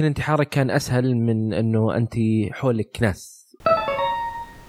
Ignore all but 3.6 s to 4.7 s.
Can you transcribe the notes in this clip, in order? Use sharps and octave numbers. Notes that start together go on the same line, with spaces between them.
E5
A5
C#5
A#5